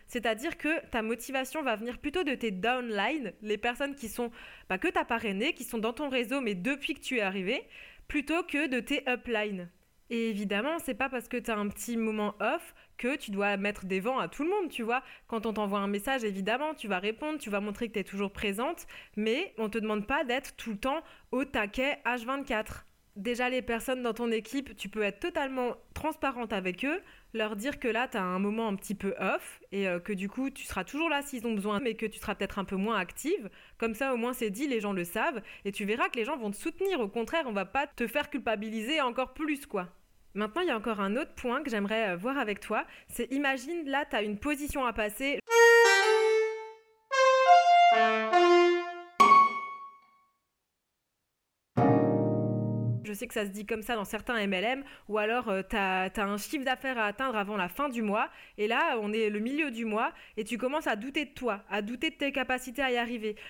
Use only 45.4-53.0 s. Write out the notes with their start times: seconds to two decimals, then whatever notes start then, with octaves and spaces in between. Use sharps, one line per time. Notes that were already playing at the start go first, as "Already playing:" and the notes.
45.50 A#4
45.84 G4
46.02 A4
47.11 C5
47.46 F5
47.92 A3
48.32 F4
49.20 C#6
51.77 A#2 D3 G3 C#4 D#4 A#4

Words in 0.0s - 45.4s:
C'est-à-dire que ta motivation va venir plutôt de tes downlines, les personnes qui sont bah, que tu as parrainées, qui sont dans ton réseau mais depuis que tu es arrivé, plutôt que de tes uplines. Et évidemment, c'est pas parce que tu as un petit moment off que tu dois mettre des vents à tout le monde, tu vois. Quand on t'envoie un message, évidemment, tu vas répondre, tu vas montrer que tu es toujours présente, mais on te demande pas d'être tout le temps au taquet H24. Déjà, les personnes dans ton équipe, tu peux être totalement transparente avec eux, leur dire que là, tu as un moment un petit peu off et euh, que du coup, tu seras toujours là s'ils ont besoin, mais que tu seras peut-être un peu moins active. Comme ça, au moins, c'est dit, les gens le savent et tu verras que les gens vont te soutenir. Au contraire, on va pas te faire culpabiliser encore plus, quoi. Maintenant, il y a encore un autre point que j'aimerais euh, voir avec toi. C'est imagine, là, tu as une position à passer.